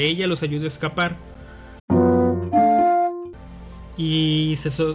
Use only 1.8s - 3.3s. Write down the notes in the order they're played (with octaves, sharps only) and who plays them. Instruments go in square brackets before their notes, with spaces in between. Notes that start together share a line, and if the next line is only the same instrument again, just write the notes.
[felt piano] F#2 F3 F4 [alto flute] B3
[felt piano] A3 D4 [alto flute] F5
[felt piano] F4